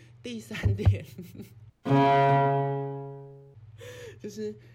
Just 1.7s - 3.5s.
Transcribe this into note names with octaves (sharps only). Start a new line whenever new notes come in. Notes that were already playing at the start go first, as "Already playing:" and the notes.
C#3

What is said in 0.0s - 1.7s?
第三点